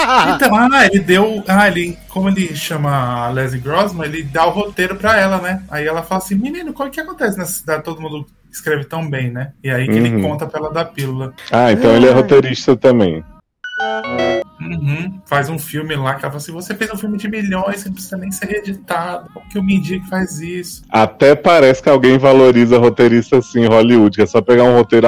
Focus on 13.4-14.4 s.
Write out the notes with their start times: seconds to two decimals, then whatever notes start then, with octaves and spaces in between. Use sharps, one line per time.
13.64 F#6
13.80 A3 A4 G5
14.04 F2 B2 B3 C#5
14.19 F4 E5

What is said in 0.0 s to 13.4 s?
Então, ah, ele deu. Ah, ele. Como ele chama a Leslie Grossman, ele dá o roteiro pra ela, né? Aí ela fala assim: menino, qual que acontece nessa cidade? Todo mundo escreve tão bem, né? E aí que ele Uhum. conta pra ela da pílula. Ah, então ele é roteirista também.